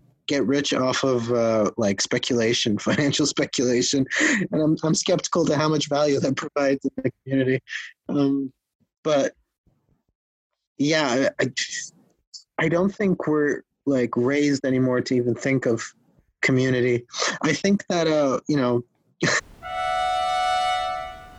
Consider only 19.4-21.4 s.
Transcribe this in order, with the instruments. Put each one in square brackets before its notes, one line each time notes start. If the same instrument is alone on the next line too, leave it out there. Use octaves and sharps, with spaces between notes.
[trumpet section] D5 E5 F#5